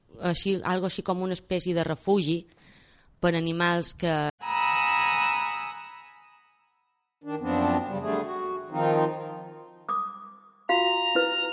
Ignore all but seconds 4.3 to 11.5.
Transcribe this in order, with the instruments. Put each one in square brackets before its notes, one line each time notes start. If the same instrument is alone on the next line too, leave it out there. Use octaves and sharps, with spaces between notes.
[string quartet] F#5 G#5 A#5 B5 D#6 E6
[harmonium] D#3 D4
F#2 F3 B3 C4 D4
C#3 G3
D3 G3 A3 G#4
F#4
D#3 F3 C4 D#4 F4
[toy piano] D6 D#6
[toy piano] F4 F#4 F5 [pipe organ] A#5
[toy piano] E4 B4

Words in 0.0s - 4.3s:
així, algo així com una espècie de refugi per animals que